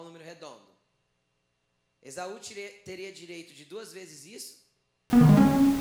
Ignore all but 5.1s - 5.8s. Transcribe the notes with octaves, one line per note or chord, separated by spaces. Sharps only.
B3
D#3
G#3
C#4